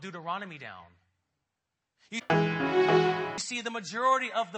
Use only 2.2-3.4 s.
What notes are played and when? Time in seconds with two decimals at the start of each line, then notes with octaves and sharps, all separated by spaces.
2.30 E3 G#3
2.59 C#3 F#4
2.88 E3 G#3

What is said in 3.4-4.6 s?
see, the majority of the